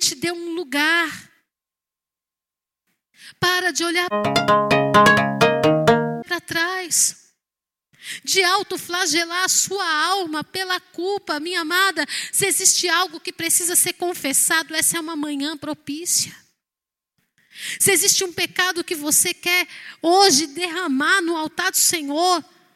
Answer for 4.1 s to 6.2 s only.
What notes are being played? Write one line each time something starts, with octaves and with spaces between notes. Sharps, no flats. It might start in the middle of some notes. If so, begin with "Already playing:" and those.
Already playing: G#3 D#5
C#3
F5
G#3
C#3 D#5
G#3
C#5
C#3
A#3 D#5
D#3
A#3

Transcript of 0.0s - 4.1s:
te deu um lugar. Para de olhar